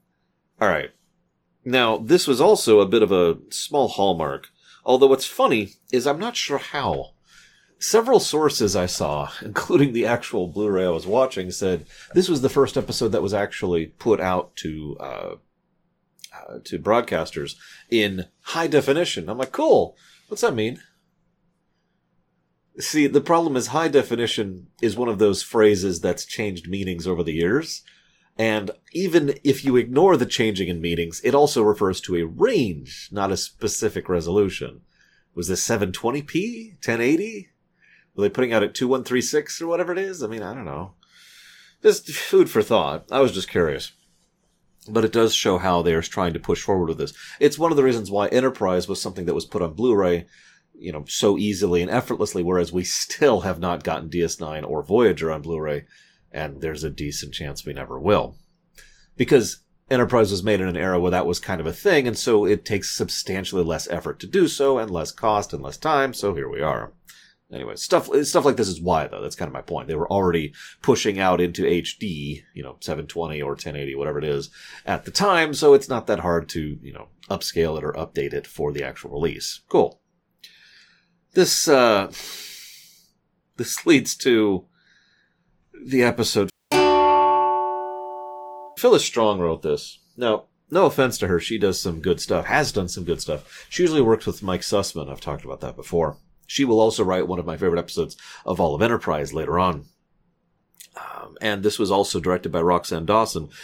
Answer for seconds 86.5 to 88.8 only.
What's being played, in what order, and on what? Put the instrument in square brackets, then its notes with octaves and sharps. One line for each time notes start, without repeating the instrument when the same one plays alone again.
[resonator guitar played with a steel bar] D4 F#4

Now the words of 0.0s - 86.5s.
right. Now, this was also a bit of a small hallmark. Although what's funny is I'm not sure how. Several sources I saw, including the actual Blu-ray I was watching, said this was the first episode that was actually put out to uh, uh, to broadcasters in high definition. I'm like, cool. What's that mean? See, the problem is high definition is one of those phrases that's changed meanings over the years. And even if you ignore the changing in meanings, it also refers to a range, not a specific resolution. Was this 720p? 1080? Were they putting out at 2136 or whatever it is? I mean, I don't know. Just food for thought. I was just curious. But it does show how they're trying to push forward with this. It's one of the reasons why Enterprise was something that was put on Blu-ray you know, so easily and effortlessly, whereas we still have not gotten DS9 or Voyager on Blu-ray, and there's a decent chance we never will. Because Enterprise was made in an era where that was kind of a thing, and so it takes substantially less effort to do so, and less cost and less time, so here we are. Anyway, stuff stuff like this is why though. That's kind of my point. They were already pushing out into HD, you know, 720 or 1080, whatever it is, at the time, so it's not that hard to, you know, upscale it or update it for the actual release. Cool. This, uh, this leads to the episode.